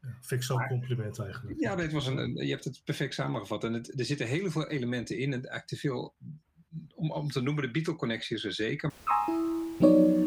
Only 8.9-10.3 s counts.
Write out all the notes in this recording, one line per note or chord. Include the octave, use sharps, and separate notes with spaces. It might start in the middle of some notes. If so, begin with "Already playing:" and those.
G#5 A#5 C6 C#6 D#6 E6
E4
F3 F#3 B3 D#4 C#5 D5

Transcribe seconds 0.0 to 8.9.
Ja, vind ik zo'n compliment eigenlijk. Ja, dit was een, je hebt het perfect samengevat. En het, er zitten heel veel elementen in. En eigenlijk te veel om, om te noemen, de Beatle-connectie is er zeker.